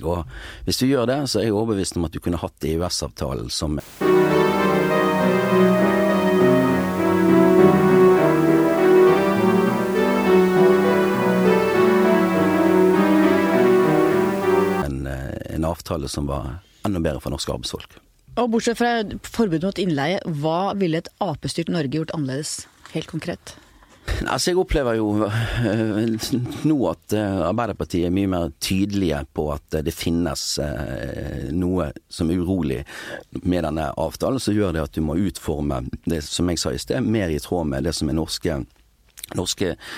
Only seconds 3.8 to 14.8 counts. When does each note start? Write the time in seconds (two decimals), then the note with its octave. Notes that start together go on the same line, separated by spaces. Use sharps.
4.00 F#2 D#3 G3 F#4
4.30 E2 D#3 G3 A4
4.59 F#2 D#3 G3 C5
4.90 F#2 D#3 F#3 D#5
5.20 E2 B2 G3 C5
5.48 E2 B2 F#3 D#5
5.78 F#2 E3 G3
6.08 G2 F#3 D#5
6.38 E2 C3 F#3
6.69 F#2 F#3
6.98 G2 F#3 E4
7.27 E2 C3 F#3 E4
7.57 F#2 D#3 G3 F#4
7.87 E2 C3 F#3 F#4
8.16 E2 D#3 G3 E4
8.47 E2 D#3 G3
8.76 E2 D#3 G3 F#4
9.05 F#2 E3 G3 G4
9.35 A2 F#3
9.66 B2 G3
9.95 E2 B2 G3 A4
10.24 F#2 F#3 F#4
10.55 G2 E3 G3 F#4
10.84 A2 E3 G3 B4
11.14 B2 F#3
11.43 E2 B2 G3 A4
11.74 A2 E3 G3 F#4
12.03 A2 F#3 E4
12.33 G2 D#3 F#3
12.63 G2 F#3
12.93 G2 E3 G3 D#4
13.22 F#2 E3 G3 E4
13.53 B2 G3 F#4
13.82 E2 D#3 G3
14.11 A2 G3
14.42 G2 F#3 G4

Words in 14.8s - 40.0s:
en, eh, en, avtale som var enda bedre for norske arbeidsfolk. Og Bortsett fra forbudet mot innleie, hva ville et Ap-styrt Norge gjort annerledes, helt konkret? Altså, jeg opplever jo uh, nå at uh, Arbeiderpartiet er mye mer tydelige på at uh, det finnes noe som er urolig med denne avtalen, som gjør det at du må utforme det som jeg sa i sted, mer i tråd med det som er norske norske